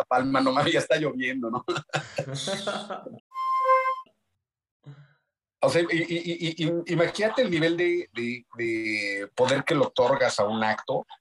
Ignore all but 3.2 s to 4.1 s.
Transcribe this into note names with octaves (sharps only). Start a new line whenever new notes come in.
C6
C5